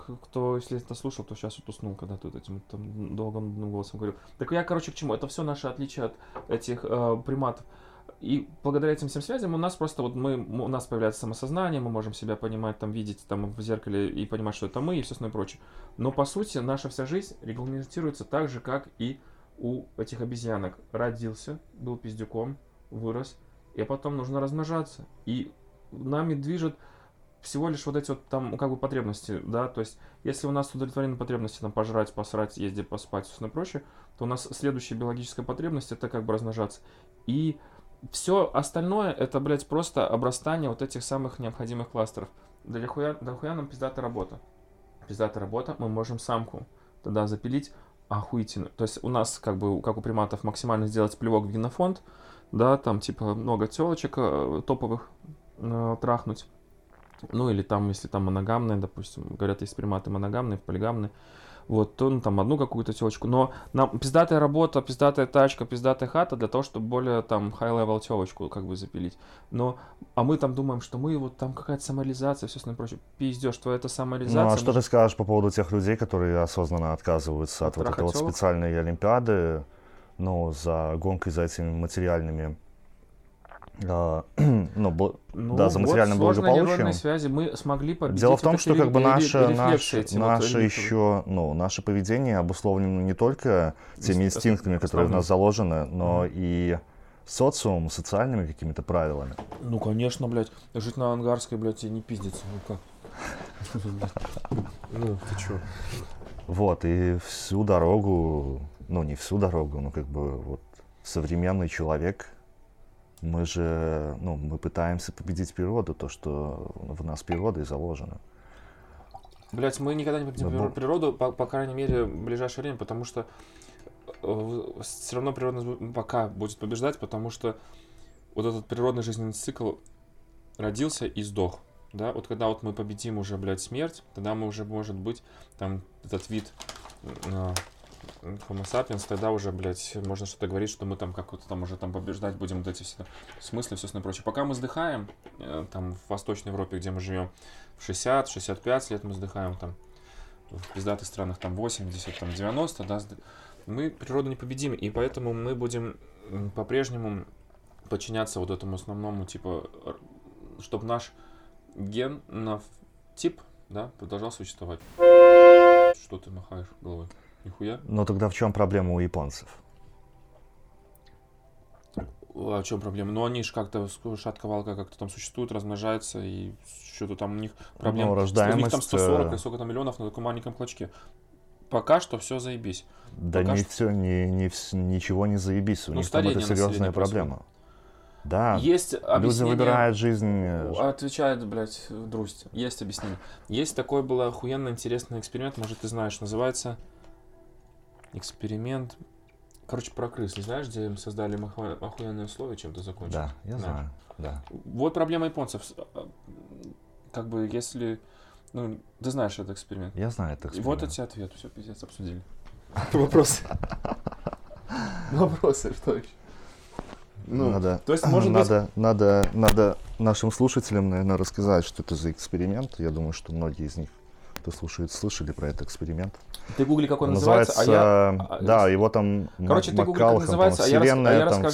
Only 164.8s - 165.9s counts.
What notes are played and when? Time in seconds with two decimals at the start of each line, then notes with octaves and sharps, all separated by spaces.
165.01 F4 C5